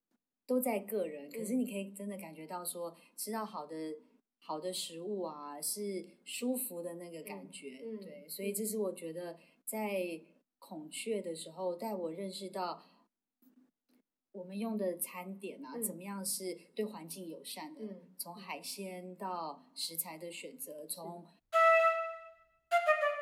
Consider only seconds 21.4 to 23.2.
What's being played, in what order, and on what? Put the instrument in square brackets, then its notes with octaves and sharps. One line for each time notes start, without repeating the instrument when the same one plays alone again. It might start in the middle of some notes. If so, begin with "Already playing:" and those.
[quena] E5
F5
D#5
D5